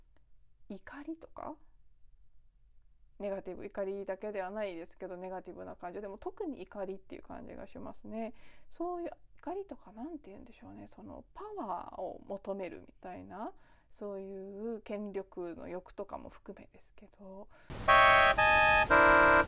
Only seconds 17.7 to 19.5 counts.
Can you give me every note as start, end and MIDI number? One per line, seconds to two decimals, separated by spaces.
17.88 18.31 73
17.88 18.31 75
17.88 18.31 76
17.88 18.31 79
17.88 18.31 85
18.38 18.83 75
18.38 18.83 80
18.38 18.83 81
18.90 19.41 62
18.90 19.41 64
18.90 19.41 70
18.90 19.41 72